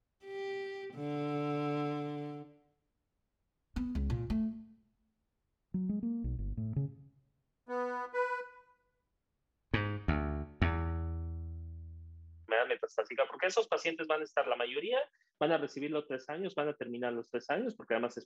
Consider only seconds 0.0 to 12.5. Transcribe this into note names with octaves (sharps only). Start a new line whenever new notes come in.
G4
D3
B3
C#2
A#2
A3
F#3
G#3
A#3
B1
G1
A2
C#3
B3
B4
G#2
D2
E2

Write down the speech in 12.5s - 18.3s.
metastásica, porque esos pacientes van a estar, la mayoría van a recibir los tres años, van a terminar los tres años, porque además es